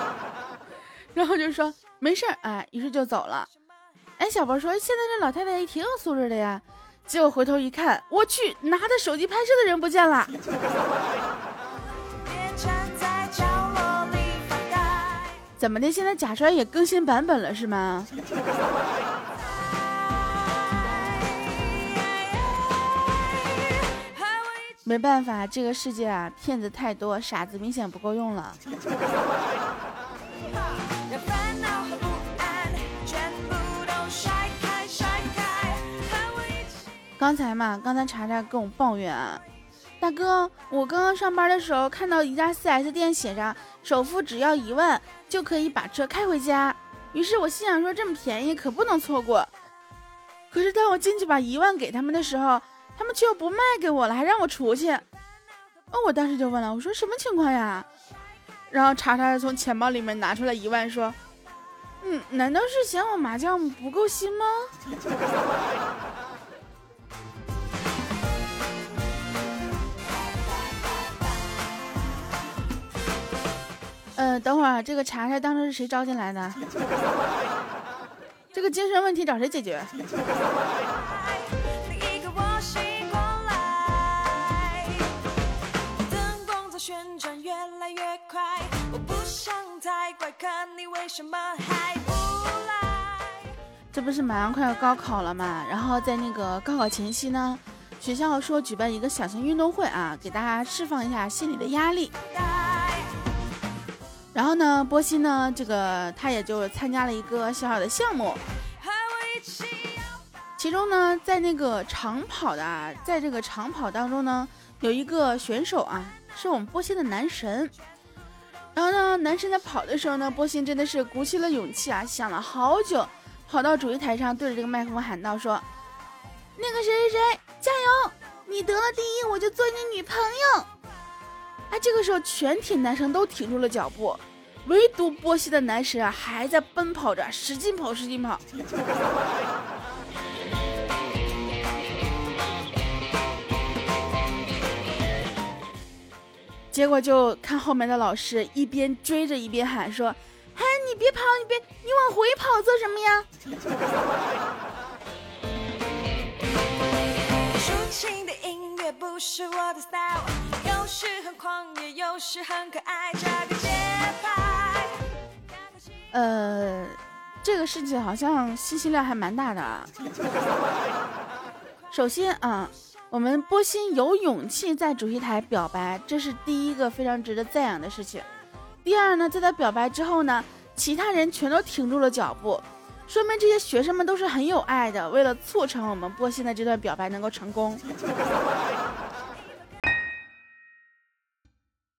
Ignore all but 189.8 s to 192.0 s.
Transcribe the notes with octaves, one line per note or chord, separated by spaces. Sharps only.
A#6 D#7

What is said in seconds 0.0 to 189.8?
然后就说：“没事儿。”哎，于是就走了。哎，小博说：“现在这老太太也挺有素质的呀。”结果回头一看，我去，拿着手机拍摄的人不见了。怎么的？现在假摔也更新版本了是吗？没办法，这个世界啊，骗子太多，傻子明显不够用了。刚才嘛，刚才查查跟我抱怨啊，大哥，我刚刚上班的时候看到一家 4S 店写着首付只要一万就可以把车开回家，于是我心想说这么便宜可不能错过。可是当我进去把一万给他们的时候，他们却又不卖给我了，还让我出去。哦，我当时就问了，我说什么情况呀？然后查查从钱包里面拿出来一万，说，嗯，难道是嫌我麻将不够新吗？嗯，等会儿这个查查当初是谁招进来的？这个精神问题找谁解决？这不是马上快要高考了嘛？然后在那个高考前夕呢，学校说举办一个小型运动会啊，给大家释放一下心理的压力。然后呢，波西呢，这个他也就参加了一个小小的项目。其中呢，在那个长跑的，啊，在这个长跑当中呢，有一个选手啊，是我们波西的男神。然后呢，男神在跑的时候呢，波西真的是鼓起了勇气啊，想了好久，跑到主席台上，对着这个麦克风喊道：“说，那个谁谁谁，加油！你得了第一，我就做你女朋友。”哎，这个时候全体男生都停住了脚步，唯独波西的男神啊还在奔跑着，使劲跑，使劲跑。结果就看后面的老师一边追着一边喊说：“哎，你别跑，你别，你往回跑做什么呀？” 不是我的 style，有时很狂野，有时很可爱，这个节拍。呃，这个事情好像信息量还蛮大的啊。首先啊，我们波心有勇气在主席台表白，这是第一个非常值得赞扬的事情。第二呢，在他表白之后呢，其他人全都停住了脚步。说明这些学生们都是很有爱的，为了促成我们波心的这段表白能够成功。